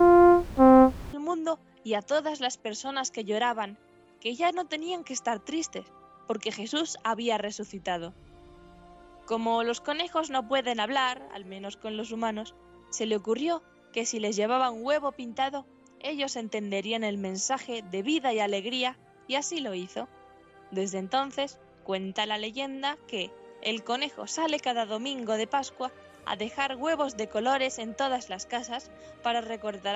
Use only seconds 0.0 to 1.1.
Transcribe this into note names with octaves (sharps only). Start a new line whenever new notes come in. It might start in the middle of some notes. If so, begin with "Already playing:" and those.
Already playing: F4
C4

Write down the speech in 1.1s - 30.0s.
el mundo y a todas las personas que lloraban que ya no tenían que estar tristes porque Jesús había resucitado. Como los conejos no pueden hablar, al menos con los humanos, se le ocurrió que si les llevaban un huevo pintado, ellos entenderían el mensaje de vida y alegría, y así lo hizo. Desde entonces, cuenta la leyenda que el conejo sale cada domingo de Pascua a dejar huevos de colores en todas las casas para recordar